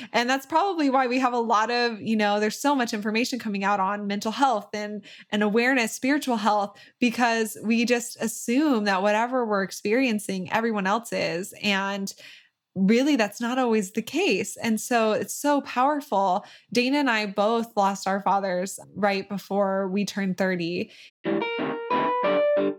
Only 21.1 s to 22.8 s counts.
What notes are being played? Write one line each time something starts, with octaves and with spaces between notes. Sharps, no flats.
G#2 E3 G3
A#4
D2 C3 D#3
D2 C3 D#3 B4
F#2 D3 G3 D5
D3 G3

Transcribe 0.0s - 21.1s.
And that's probably why we have a lot of, you know, there's so much information coming out on mental health and and awareness, spiritual health because we just assume that whatever we're experiencing everyone else is and really that's not always the case. And so it's so powerful. Dana and I both lost our fathers right before we turned 30